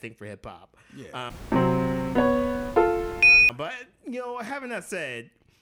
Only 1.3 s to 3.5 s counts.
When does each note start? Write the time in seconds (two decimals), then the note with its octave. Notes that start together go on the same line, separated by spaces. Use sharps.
1.52 C3 F#3 C4
2.15 B3 C#5
2.76 F4 A4
3.23 D#7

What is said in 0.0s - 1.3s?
thing for hip hop. Yeah.